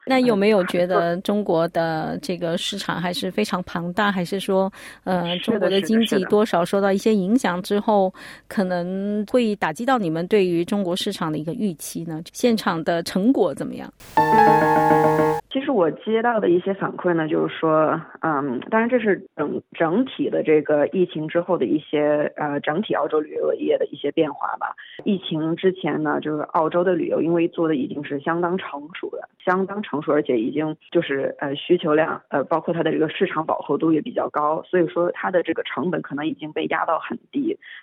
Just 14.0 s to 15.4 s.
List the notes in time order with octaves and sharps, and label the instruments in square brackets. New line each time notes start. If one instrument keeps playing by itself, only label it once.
[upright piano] D#3 [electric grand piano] A5
[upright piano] A3
[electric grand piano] G#5
[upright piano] D#3
D#3
D#3
D#3
D#3
D#3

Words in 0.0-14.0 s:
那有没有觉得中国的这个市场还是非常庞大，还是说，呃，中国的经济多少受到一些影响之后，可能会打击到你们对于中国市场的一个预期呢？现场的成果怎么样？